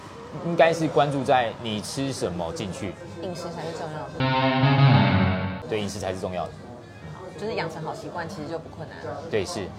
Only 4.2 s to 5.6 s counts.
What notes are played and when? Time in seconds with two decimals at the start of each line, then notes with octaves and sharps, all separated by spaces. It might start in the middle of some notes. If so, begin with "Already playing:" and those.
Already playing: C3
4.63 C#3
4.78 C#3
4.94 G2
5.09 F#2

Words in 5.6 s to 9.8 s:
对，饮食才是重要的。就是养成好习惯，其实就不困难了。对，是。